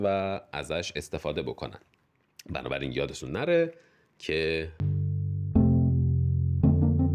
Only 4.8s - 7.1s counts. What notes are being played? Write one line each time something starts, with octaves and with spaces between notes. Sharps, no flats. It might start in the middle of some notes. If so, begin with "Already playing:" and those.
Already playing: G2 D3
F2 C3 A3 C4
F2 D3 A3 C4
A#3 D4
C4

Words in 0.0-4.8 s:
و ازش استفاده بکنن. بنابراین یادتون نره که